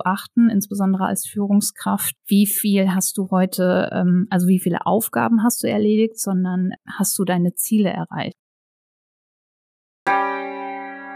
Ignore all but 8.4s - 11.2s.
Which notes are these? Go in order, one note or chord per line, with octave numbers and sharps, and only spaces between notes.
G3 C#4 G5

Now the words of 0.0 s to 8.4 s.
achten, insbesondere als Führungskraft, wie viel hast du heute, ähm, also wie viele Aufgaben hast du erledigt, sondern hast du deine Ziele erreicht.